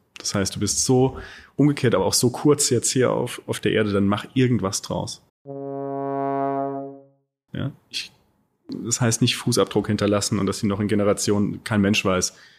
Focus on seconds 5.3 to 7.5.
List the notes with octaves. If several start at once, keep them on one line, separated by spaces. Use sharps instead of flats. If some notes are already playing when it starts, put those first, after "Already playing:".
C#3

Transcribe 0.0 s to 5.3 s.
Das heißt, du bist so umgekehrt, aber auch so kurz jetzt hier auf, auf der Erde, dann mach irgendwas draus.